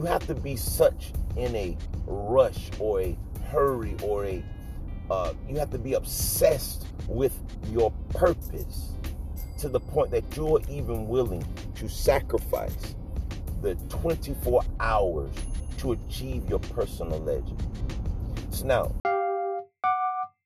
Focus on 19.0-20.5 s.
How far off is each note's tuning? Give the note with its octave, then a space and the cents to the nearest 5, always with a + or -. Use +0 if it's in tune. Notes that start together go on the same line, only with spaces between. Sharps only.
G4 +0 F5 +0
F#5 +0 D6 +10